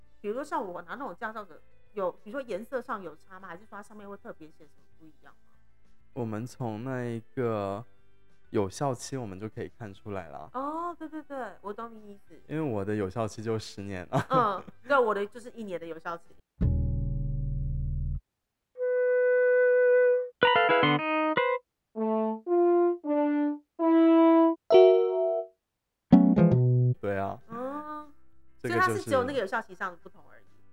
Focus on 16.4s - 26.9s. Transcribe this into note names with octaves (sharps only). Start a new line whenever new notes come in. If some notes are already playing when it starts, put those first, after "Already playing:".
D#1 C#3
B4
B4 A#5 B5
A4 B4 F5
E4 G#4 B4 F5
D3 B3 F#5 C6
D#4
B4 C5
A3
F4
D4
E4
F#4 A#4 E5
F#3 A3 B3 C#4
E3 F3 G#3
B2